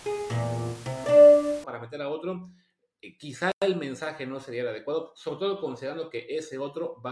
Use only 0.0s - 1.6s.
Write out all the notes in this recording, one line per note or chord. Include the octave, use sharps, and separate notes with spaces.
G#4
E2 A#2
C3
D4 D5